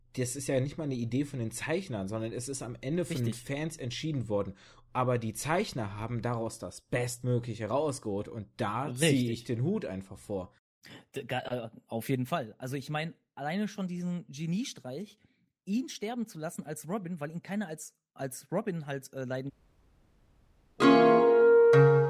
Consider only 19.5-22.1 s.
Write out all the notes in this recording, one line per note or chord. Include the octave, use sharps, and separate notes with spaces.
E3 A#3 C#4 F4 G#4
A#4
C#3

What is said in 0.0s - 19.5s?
das ist ja nicht mal eine Idee von den Zeichnern, sondern es ist am Ende von Richtig. den Fans entschieden worden. Aber die Zeichner haben daraus das Bestmögliche rausgeholt und da ziehe ich den Hut einfach vor. Äh, Auf jeden Fall. Also ich meine, alleine schon diesen Geniestreich, ihn sterben zu lassen als Robin, weil ihn keiner als als Robin halt äh, leiden